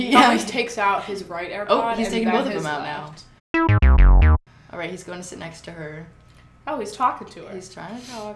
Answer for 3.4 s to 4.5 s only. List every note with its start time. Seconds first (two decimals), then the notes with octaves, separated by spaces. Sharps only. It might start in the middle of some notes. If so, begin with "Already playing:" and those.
3.54 E4
3.69 G#2
3.82 C2
3.98 F#1
4.22 D#2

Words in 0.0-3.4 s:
He Yeah. always takes out his right oh, AirPod. Oh, he's taking both of them out now.